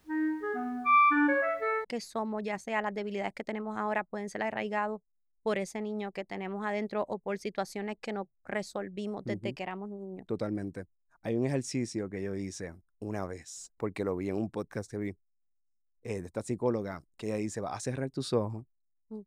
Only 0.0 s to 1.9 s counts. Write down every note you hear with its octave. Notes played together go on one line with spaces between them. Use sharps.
D#4
G#4
B3
D6
D4
C#5
E5
A4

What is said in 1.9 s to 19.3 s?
que somos, ya sea las debilidades que tenemos ahora, pueden ser arraigados por ese niño que tenemos adentro o por situaciones que no resolvimos desde que éramos niños? Totalmente. Hay un ejercicio que yo hice una vez, porque lo vi en un podcast que vi eh, de esta psicóloga, que ella dice, vas a cerrar tus ojos